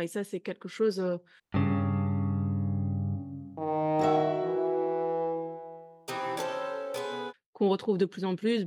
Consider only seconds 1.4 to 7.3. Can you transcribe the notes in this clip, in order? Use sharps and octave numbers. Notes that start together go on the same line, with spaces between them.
G2 C#3
D#3
E4 F#4 E5
E3
E3 C4 D#4 G4
C#4 A4 B4 C5
B3 G#4 B4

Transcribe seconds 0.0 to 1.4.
Et ça, c'est quelque chose euh,